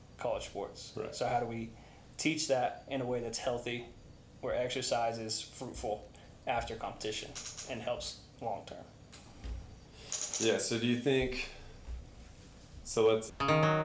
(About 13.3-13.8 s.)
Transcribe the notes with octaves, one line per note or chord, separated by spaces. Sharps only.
C#3
D#3
F#3